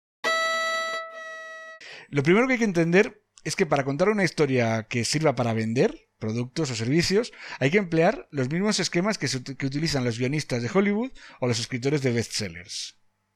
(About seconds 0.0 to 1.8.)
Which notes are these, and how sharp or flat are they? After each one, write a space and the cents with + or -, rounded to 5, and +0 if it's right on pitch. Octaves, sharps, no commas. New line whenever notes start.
E5 -15
E5 -40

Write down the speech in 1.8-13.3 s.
Lo primero que hay que entender es que para contar una historia que sirva para vender productos o servicios, hay que emplear los mismos esquemas que, que utilizan los guionistas de Hollywood o los escritores de bestsellers.